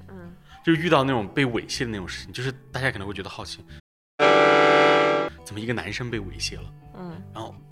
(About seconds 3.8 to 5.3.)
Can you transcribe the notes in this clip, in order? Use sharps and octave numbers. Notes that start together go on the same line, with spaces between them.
F#2 D3 E3 G3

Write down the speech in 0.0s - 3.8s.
嗯，就遇到那种被猥亵的那种事情，就是大家可能会觉得好奇，